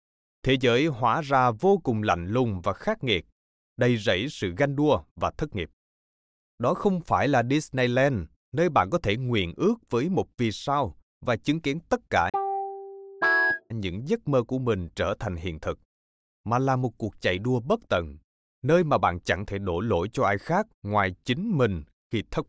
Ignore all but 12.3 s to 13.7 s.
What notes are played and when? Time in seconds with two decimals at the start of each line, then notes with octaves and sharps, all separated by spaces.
12.34 G4
13.22 E4 F#4 A4 G#6